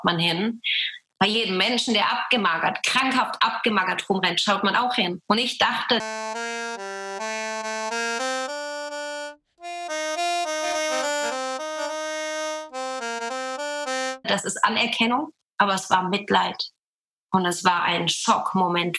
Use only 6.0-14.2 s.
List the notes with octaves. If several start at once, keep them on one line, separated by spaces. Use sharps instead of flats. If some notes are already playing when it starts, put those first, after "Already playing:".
Already playing: A3
A#3
G3
A3
A3
A#3
C4
D4
D4
F4
D#4
F4
D#4
F4
D#4
C4
D4
A#3
C4
D#4
D4
D#4
C4
A#3
A#3
C4
D4
C4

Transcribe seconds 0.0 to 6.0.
man hin. Bei jedem Menschen, der abgemagert, krankhaft abgemagert rumrennt, schaut man auch hin. Und ich dachte,